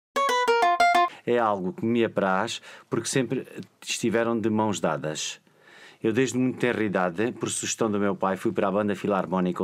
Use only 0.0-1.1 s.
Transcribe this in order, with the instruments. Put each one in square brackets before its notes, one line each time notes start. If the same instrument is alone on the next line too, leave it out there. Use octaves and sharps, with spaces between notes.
[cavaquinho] C#5
B4
A#4
F4
F5
F4